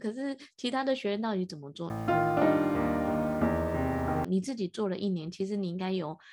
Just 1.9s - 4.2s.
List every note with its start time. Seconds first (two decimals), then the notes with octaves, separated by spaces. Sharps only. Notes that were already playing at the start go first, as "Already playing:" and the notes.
Already playing: A1
2.08 D#3 F4
2.37 D4
2.42 G3 D#4
2.75 D#2
3.08 D#2
3.41 E2
3.74 C3
4.08 D#3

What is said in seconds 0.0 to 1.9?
可是其他的学员到底怎么做？